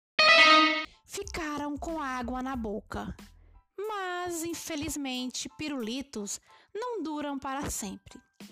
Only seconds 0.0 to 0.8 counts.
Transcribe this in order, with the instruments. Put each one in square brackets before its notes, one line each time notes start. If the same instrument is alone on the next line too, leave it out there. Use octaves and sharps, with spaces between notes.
[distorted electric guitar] D#5
E5
D#4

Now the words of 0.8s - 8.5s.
ficaram com água na boca. Mas, infelizmente, pirulitos não duram para sempre.